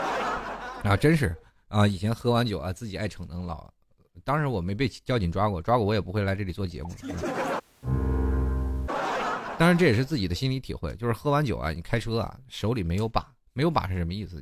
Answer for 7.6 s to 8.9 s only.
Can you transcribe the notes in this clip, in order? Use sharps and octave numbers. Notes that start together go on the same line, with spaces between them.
C2 F2